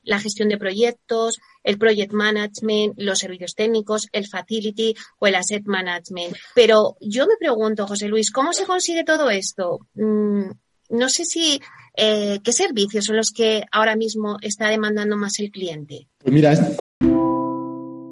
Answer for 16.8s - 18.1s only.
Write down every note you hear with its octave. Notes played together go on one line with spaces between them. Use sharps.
C4 E4